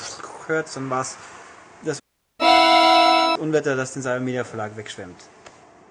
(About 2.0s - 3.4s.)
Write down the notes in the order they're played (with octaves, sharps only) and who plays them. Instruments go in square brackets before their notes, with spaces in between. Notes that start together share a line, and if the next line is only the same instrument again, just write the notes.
[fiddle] E4 E6 [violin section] F5 F#5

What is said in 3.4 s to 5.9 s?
Unwetter, das den Cyber Media Verlag wegschwemmt.